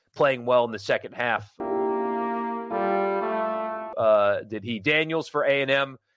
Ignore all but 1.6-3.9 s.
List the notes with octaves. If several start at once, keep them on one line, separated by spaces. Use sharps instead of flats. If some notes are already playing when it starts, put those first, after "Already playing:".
Already playing: A#3 D4 E4 F4 G4
E4 G4
G3 F4 A4
A3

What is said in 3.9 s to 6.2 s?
Uh, did he? Daniels for A and M